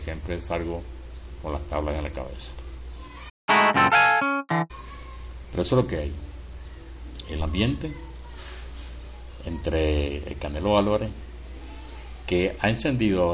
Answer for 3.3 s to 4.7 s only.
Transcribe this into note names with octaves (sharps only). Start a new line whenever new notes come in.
G#3 A3 D#4 E4 F#4
C#2 F#2 A#2 C4 A4
A4 F5 F#5 G#5
C#4
D3 E3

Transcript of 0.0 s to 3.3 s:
siempre salgo con las tablas en la cabeza.